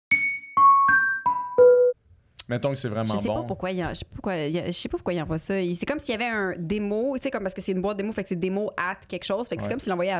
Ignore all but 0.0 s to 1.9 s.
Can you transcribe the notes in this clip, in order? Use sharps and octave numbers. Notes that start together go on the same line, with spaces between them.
C#7
C#6
G6
B5
B4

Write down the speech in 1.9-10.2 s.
Mettons que c'est je vraiment sais bon. pas pourquoi il a- je sais pas pourquoi il y a- je sais pas pourquoi il envoie ça. C'est comme s'il y avait un démo, tu sais comme parce que c'est une boîte démo, fait que c'est démo at quelque chose, fait que c'est comme s'il envoyait à